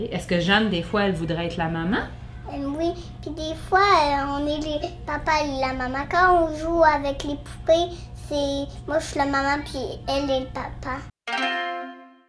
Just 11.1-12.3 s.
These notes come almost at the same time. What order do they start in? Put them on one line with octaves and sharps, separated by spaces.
A#3 G4 C4 F4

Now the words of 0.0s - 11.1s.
Est-ce que Jeanne, des fois, elle voudrait être la maman? Oui, puis des fois euh, on est les papa et la maman. Quand on joue avec les poupées, c'est moi je suis la maman puis elle est le papa.